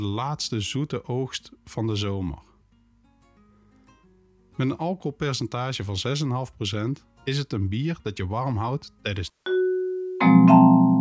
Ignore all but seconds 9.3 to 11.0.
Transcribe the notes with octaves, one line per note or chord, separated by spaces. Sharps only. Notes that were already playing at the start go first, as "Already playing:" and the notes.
F#4
B2 F3 F#3 G#3 A#3 C4
C4 E5 F5 G5 A5 A#5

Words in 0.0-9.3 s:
de laatste zoete oogst van de zomer. Met een alcoholpercentage van 6,5% is het een bier dat je warm houdt tijdens